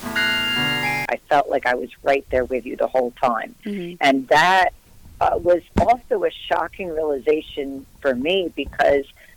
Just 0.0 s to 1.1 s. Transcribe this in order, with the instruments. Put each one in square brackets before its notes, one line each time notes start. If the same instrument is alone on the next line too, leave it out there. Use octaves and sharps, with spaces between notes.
[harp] E2 A2
[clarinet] F6 [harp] F#6 [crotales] G#6 A#6 C7
[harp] B2 D3
[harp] G#5 [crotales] C7 D7 D#7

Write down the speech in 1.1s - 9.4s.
I felt like I was right there with you the whole time, Mm-hmm. and that uh, was also a shocking realization for me because.